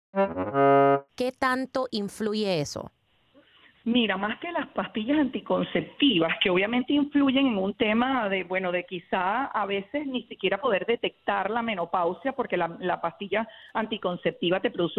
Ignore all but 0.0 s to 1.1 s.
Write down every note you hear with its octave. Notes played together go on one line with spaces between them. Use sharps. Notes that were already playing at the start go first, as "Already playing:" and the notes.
G3
E2
F#2
G#2
C#3